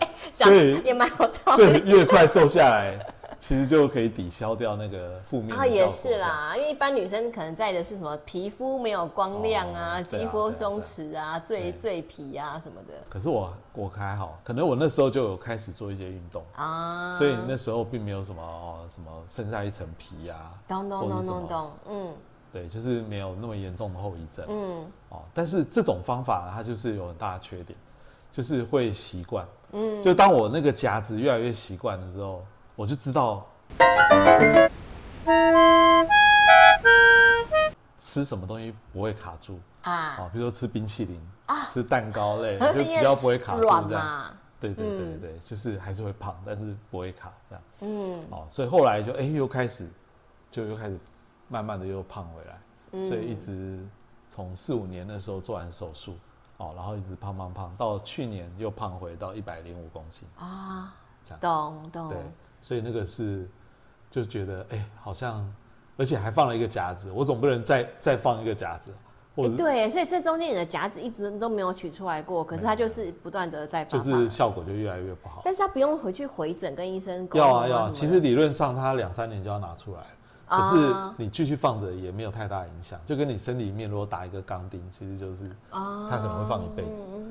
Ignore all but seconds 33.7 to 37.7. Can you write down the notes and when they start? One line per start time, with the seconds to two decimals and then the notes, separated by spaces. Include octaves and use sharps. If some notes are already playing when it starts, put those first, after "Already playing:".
33.80 C5 F5 A#5 C6 A#6 B6
33.96 G#5 F6 F#6
34.10 G2 D5 A6
34.25 E4 G#4 C5 F#5
34.38 D3 A3 C7
34.54 E4 C#5
35.27 E4 A#5
35.54 C6
36.09 G#5
36.48 E5 F#5 G5
36.85 A#4 G6
37.51 D#5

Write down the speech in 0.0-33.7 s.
所以也蛮有道理。所以越快瘦下来，其实就可以抵消掉那个负面。啊，也是啦，因为一般女生可能在意的是什么皮肤没有光亮啊，肌肤松弛啊，赘赘皮啊什么的。可是我我还好，可能我那时候就有开始做一些运动啊，所以那时候并没有什么什么剩下一层皮啊，咚咚咚咚咚，嗯。对，就是没有那么严重的后遗症。嗯，哦，但是这种方法它就是有很大的缺点，就是会习惯。嗯，就当我那个夹子越来越习惯的时候，我就知道